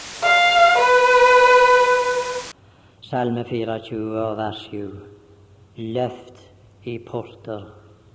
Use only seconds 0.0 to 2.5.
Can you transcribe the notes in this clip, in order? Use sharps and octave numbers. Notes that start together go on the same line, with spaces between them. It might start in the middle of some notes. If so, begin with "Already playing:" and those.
F5
B4